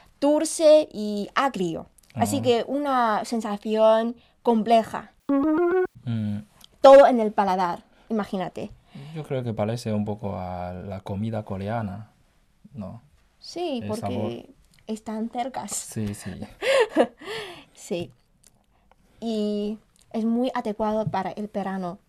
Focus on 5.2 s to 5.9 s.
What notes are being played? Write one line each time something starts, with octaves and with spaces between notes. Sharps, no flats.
C#4
D#4
F4
F#4